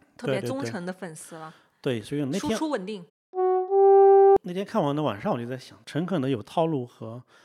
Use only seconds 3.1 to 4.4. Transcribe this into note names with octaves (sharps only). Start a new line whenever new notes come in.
F#4
G4